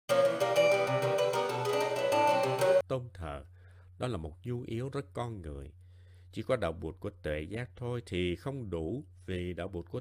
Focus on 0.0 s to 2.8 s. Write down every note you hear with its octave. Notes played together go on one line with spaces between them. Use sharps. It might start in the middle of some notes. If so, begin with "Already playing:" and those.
F3 A#3 C#4
E3
G3 A#3
E3 D5
G3 B3
C3
D#3 G3 B3
D3 B4
G3 B3 A#4
B2 A4
G#3 B3 D4 G#4
A2 D#4
F#3 B3 E4
A2 D4
F#3 A3 C4
C3
D#3 F#3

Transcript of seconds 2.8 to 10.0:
tôn thờ. Đó là một nhu yếu rất con người. Chỉ có đạo bụt của tuệ giác thôi thì không đủ vì đạo bụt của